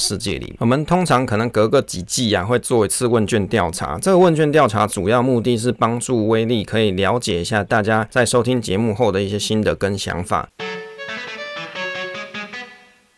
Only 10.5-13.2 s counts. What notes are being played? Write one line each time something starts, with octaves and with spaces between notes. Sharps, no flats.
F#3 A4
C#5
A3
B3
A3
D5
E3
F#3 C#5
F#3
G#3
G#3
B3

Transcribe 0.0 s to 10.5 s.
世界里，我们通常可能隔个几季啊，会做一次问卷调查。这个问卷调查主要目的是帮助威力可以了解一下大家在收听节目后的一些心得跟想法。